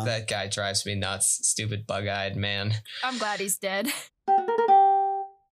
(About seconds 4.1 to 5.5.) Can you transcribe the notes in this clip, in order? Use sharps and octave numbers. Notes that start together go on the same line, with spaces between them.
G4
F#4
A#4
A#4
G4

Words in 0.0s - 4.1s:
that guy drives me nuts. Stupid bug-eyed man. I'm glad he's dead.